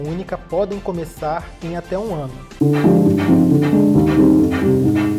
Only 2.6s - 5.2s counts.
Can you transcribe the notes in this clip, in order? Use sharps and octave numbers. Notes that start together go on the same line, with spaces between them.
D3
F3 G#3 D4 G4
G2
F3 C4 D#4
D3
G#3 D4
D#2
D#3 G3 C4 G4
F2
C3 G3
G#2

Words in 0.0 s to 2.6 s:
única podem começar em até um ano.